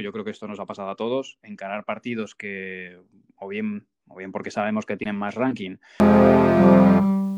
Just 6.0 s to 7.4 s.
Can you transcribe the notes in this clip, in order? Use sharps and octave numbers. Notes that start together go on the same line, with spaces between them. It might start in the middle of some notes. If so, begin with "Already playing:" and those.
Already playing: F2 C3 F3 G#3
G3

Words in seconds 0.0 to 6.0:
Yo creo que esto nos ha pasado a todos, encarar partidos que o bien o bien porque sabemos que tienen más ranking,